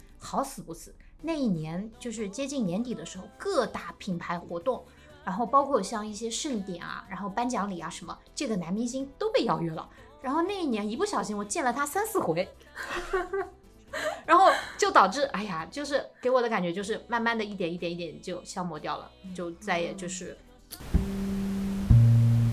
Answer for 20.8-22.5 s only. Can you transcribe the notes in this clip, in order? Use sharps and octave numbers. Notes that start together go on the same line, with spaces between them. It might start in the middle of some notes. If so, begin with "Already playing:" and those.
G3
A#2